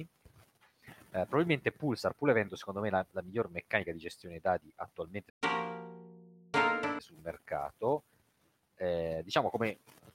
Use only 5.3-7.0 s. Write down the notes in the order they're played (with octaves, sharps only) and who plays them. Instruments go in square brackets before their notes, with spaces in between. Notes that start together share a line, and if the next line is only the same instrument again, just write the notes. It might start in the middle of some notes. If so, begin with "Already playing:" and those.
[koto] F3 A#3 F#4 G4 A#4
A#3 B3 D#4 F4 A4 A#4
D4 E4